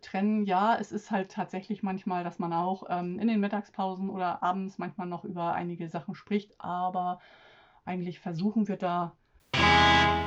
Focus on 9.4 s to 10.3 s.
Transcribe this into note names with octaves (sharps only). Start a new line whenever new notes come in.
E2 C3 G#3 E4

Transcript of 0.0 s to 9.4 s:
trennen, ja, es ist halt tatsächlich manchmal, dass man auch ähm, in den Mittagspausen oder abends manchmal noch über einige Sachen spricht, aber eigentlich versuchen wir da